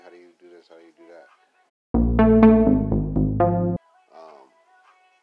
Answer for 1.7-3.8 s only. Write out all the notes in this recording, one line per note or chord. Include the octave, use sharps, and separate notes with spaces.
A#1
A3
A3
G#1
G#1
G#1
F3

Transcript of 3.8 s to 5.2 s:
Um,